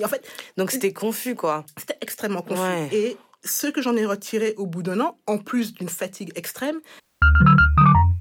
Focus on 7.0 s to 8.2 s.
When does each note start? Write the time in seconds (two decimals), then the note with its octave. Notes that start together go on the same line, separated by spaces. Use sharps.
7.22 D2 F6
7.35 F6
7.40 D3 F#3
7.46 E6
7.58 D2 F6
7.77 D3 D#6
7.81 F#3 D6
7.95 F2 A#5